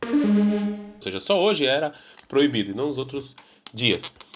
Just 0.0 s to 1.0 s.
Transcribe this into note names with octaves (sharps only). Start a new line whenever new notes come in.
A#3
D4
G#3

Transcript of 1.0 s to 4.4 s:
seja, só hoje era proibido e não nos outros dias.